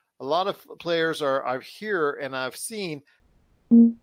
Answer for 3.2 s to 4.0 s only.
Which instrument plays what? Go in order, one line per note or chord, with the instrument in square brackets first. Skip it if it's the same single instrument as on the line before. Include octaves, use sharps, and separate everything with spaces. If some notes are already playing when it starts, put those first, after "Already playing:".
[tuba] A#3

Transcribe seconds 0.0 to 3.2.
a lot of players are I've here and I've seen